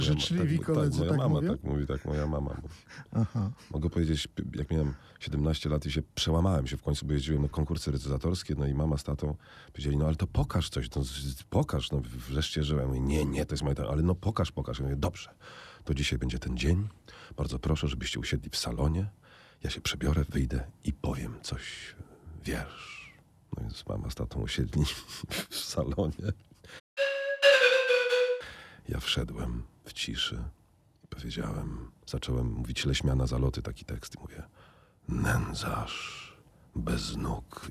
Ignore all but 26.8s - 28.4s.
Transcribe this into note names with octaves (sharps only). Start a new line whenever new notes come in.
C#5
C#5
C5
B4
C5
B4
B4